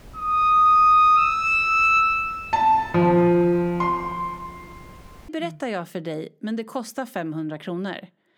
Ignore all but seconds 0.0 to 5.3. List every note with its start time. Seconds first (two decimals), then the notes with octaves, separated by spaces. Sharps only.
0.16 D#6
1.18 E6
2.53 A5
2.94 F3
3.80 C6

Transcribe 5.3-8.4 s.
berättar jag för dig, men det kostar 500 kronor.